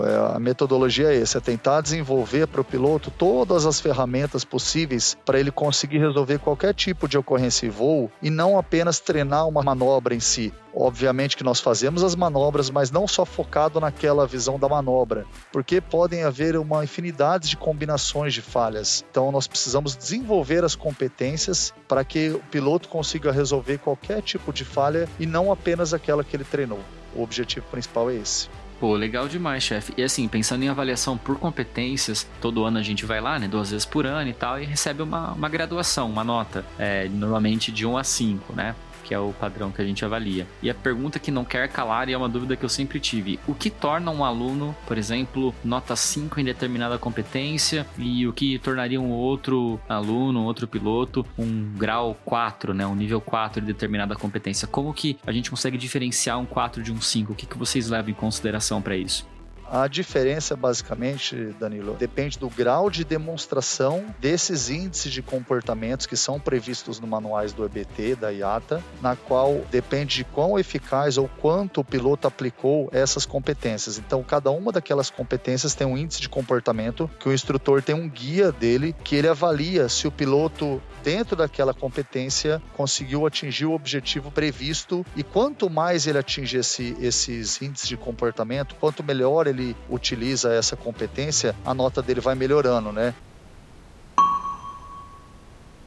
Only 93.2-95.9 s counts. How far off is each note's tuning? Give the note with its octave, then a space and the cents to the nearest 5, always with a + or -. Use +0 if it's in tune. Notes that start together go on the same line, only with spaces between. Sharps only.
C#6 +10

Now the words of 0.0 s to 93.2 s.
É, a metodologia é essa, é tentar desenvolver para o piloto todas as ferramentas possíveis para ele conseguir resolver qualquer tipo de ocorrência em voo e não apenas treinar uma manobra em si. Obviamente que nós fazemos as manobras, mas não só focado naquela visão da manobra, porque podem haver uma infinidade de combinações de falhas. Então nós precisamos desenvolver as competências para que o piloto consiga resolver qualquer tipo de falha e não apenas aquela que ele treinou. O objetivo principal é esse. Pô, legal demais, chefe. E assim, pensando em avaliação por competências, todo ano a gente vai lá, né, duas vezes por ano e tal, e recebe uma, uma graduação, uma nota, é, normalmente de 1 a 5, né? Que é o padrão que a gente avalia. E a pergunta que não quer calar e é uma dúvida que eu sempre tive: o que torna um aluno, por exemplo, nota 5 em determinada competência e o que tornaria um outro aluno, um outro piloto, um grau 4, né, um nível 4 de determinada competência? Como que a gente consegue diferenciar um 4 de um 5? O que, que vocês levam em consideração para isso? A diferença, basicamente, Danilo, depende do grau de demonstração desses índices de comportamentos que são previstos no manuais do EBT, da IATA, na qual depende de quão eficaz ou quanto o piloto aplicou essas competências. Então, cada uma daquelas competências tem um índice de comportamento que o instrutor tem um guia dele que ele avalia se o piloto dentro daquela competência conseguiu atingir o objetivo previsto e quanto mais ele atinge esse, esses índices de comportamento, quanto melhor ele utiliza essa competência, a nota dele vai melhorando, né?